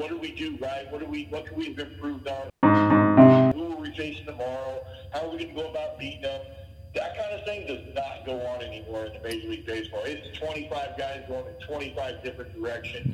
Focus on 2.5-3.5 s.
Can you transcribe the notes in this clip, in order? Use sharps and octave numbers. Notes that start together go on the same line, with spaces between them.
G#2
G#2
C3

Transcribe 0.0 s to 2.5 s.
What do we do right? What do we? What can we have improved on?